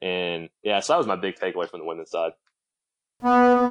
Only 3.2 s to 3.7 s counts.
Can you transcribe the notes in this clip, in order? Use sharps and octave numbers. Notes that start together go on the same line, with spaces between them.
B3